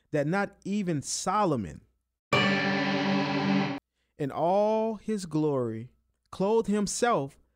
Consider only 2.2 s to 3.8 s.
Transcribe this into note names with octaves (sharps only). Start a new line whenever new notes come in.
D3 G3 C#4 D5